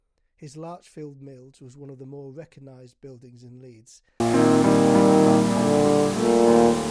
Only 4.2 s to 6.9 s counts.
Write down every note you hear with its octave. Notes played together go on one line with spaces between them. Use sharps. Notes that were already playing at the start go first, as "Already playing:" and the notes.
Already playing: A#1 A#2
D#3 C4
D#3 G3
G3
A#1
A#1 D3
G3
A#2 A3
D#2